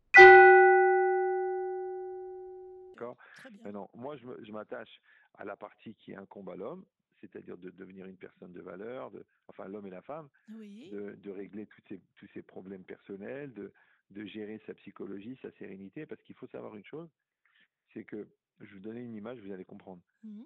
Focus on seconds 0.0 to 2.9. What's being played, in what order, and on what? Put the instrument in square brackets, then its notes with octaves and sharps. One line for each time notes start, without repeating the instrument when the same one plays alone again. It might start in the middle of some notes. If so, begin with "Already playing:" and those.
[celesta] F#4 G5 F#6 B6 D#7